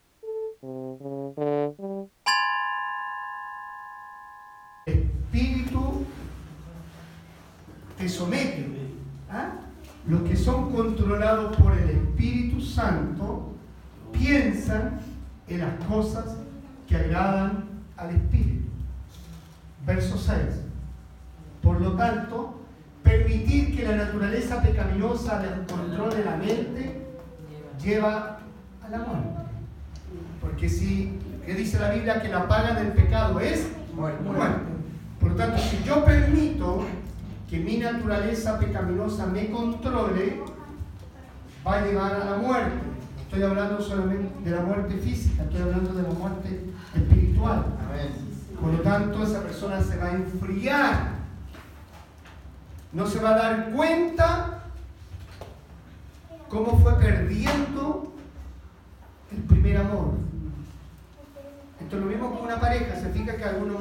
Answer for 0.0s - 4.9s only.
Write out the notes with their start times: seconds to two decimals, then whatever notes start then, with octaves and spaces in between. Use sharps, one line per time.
0.23 A4
0.63 C3
1.01 C#3
1.37 D3
1.79 G3
2.26 G#5 B5 C6 G#6 A6 F7